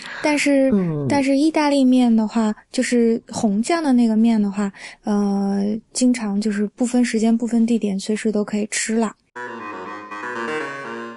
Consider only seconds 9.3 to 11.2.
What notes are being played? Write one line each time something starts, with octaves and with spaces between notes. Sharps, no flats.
B2
A#2
G#2
F#2
G#2
G#2
B2
A#2
D#3
C#3
A#2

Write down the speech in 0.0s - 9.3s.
但是但是意大利面的话，就是红酱的那个面的话，呃，经常就是不分时间、不分地点，随时都可以吃了。